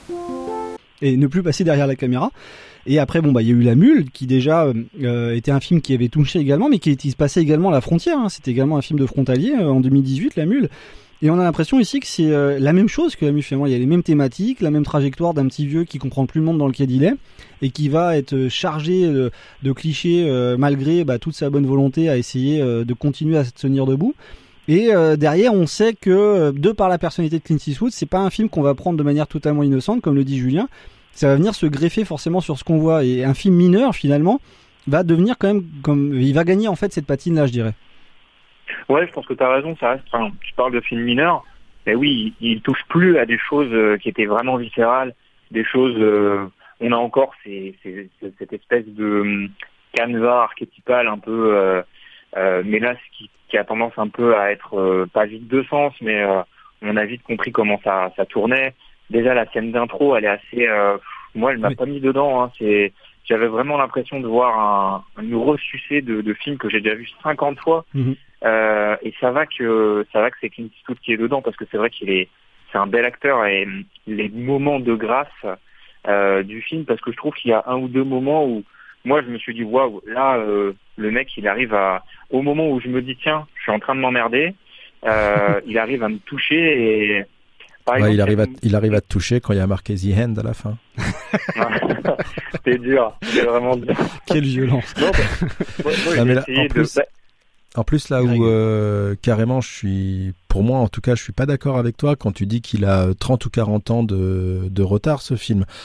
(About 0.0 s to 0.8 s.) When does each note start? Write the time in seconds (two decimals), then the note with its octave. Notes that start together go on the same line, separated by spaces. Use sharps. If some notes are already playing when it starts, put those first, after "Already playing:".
0.09 F4
0.29 C4
0.47 A4